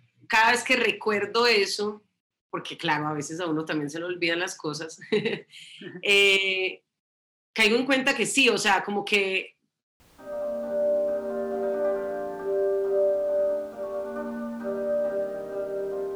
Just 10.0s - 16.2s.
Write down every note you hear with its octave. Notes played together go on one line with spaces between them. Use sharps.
C3 G3 D#4
A#3
C4
C3 D#3 G3 D4
A#2 G3 D#4
F4
G2 D3 F3 F4
D#4
D4
G4
G2 F3 F4
C3 G3 G4
G2 D3 G3 D#4
A2 F3 D4
D#4
D4
A#2 G3 A#3
A3
A#3
D4
A#2 F3 D4
G2 D#3 G3 D#4
C3 D#3 G3
C3 G3
C3 F3 F4